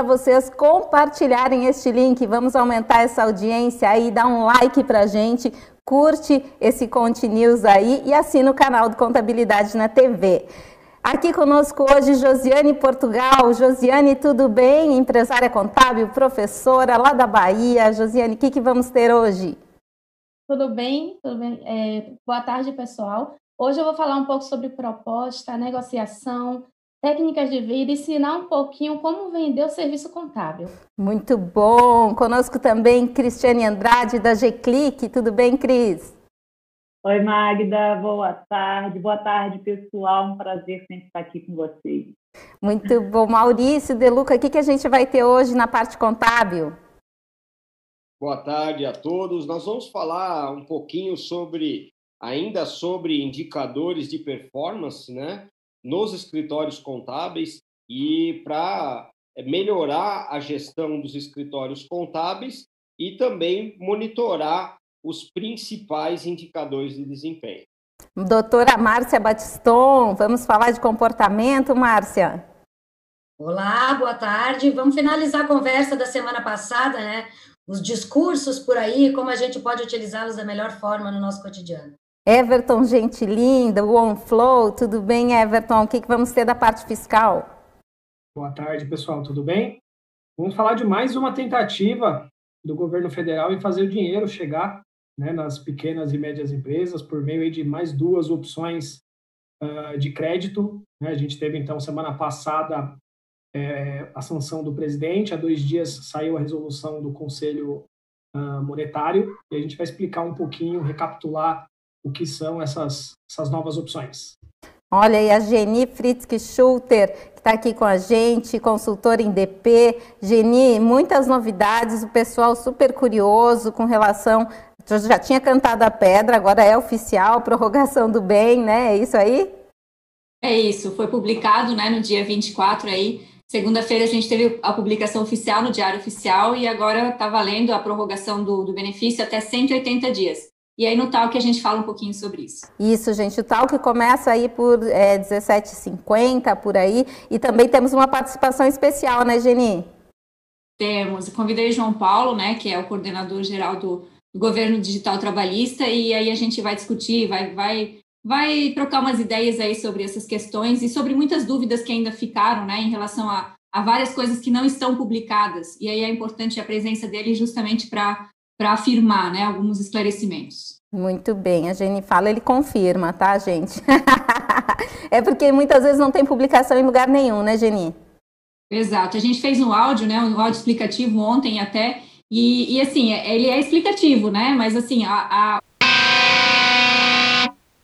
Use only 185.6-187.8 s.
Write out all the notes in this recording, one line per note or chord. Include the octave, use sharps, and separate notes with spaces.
B3 C5